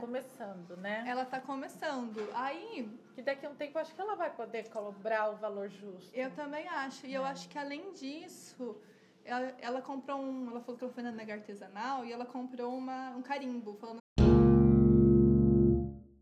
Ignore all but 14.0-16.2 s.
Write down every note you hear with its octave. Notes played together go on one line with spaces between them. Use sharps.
C#2 A#2